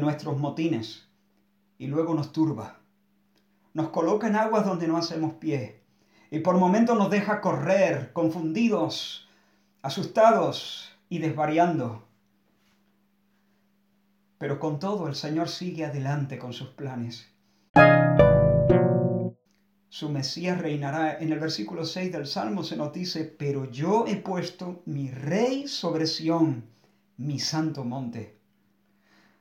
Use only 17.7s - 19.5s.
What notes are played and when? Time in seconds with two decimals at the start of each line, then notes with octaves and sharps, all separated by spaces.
17.76 C3 E3 D4 D#5 F5 G#5
18.19 G#1 B4 D5
18.69 A#2 F3 F#3